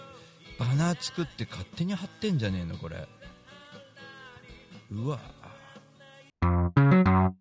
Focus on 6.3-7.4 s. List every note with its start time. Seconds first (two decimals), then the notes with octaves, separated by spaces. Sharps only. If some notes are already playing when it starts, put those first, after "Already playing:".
6.42 F2
6.77 C#3
6.91 F#3
7.06 F#2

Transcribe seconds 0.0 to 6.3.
バナー作って勝手に貼ってんじゃねえのこれ。うわ。